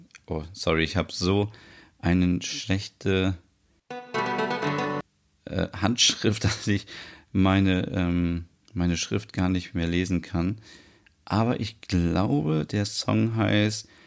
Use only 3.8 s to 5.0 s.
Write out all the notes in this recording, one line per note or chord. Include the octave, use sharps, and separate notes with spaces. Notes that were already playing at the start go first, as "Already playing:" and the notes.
B3
B2 G3 A3
B3
A3
B3
G2 D3 F#3 A3
B3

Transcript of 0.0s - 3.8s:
Oh, sorry, ich habe so eine schlechte